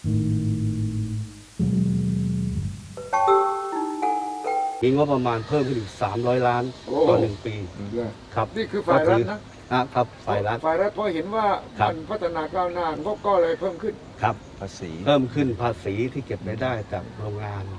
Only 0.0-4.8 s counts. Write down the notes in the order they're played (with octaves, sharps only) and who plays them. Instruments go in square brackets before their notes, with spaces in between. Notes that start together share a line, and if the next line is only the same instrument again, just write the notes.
[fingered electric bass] G#1 A2 D#3
D#2 B2 F#3 G#3
G1
[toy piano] B4
C#5 G5 A5 C#6
G4 A4 G5 D#6 E6
D#4 E4
A4 F#5 G#5
A4 B4 G5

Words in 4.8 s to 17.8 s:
มีงบประมาณเพิ่มขึ้นอีก 300 ล้านโอ้ต่อหนึ่งปี เลยครับนี่คือฝ่ายรัฐนะนะครับฝ่ายรัฐฝ่ายรัฐพอเห็นว่าครับมันพัฒนาก้าวหน้างบก็เลยเพิ่มขึ้นครับภาษีเพิ่มขึ้นภาษีที่เก็บรายได้จากโรงงาน